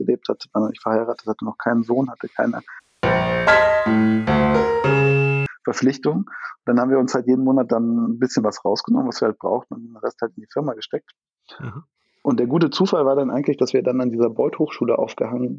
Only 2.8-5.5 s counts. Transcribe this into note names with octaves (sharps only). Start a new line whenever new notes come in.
A#1
D#5 A5 C6 F6 G#6 B6
A2
D2
A#4
C#3